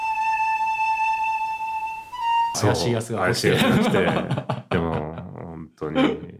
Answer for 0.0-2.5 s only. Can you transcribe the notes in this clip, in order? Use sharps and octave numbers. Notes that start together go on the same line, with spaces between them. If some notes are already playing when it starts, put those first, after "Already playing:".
Already playing: A5
B5
A#5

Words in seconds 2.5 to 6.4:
怪しいやつが怪しいやつが来て。でも本当に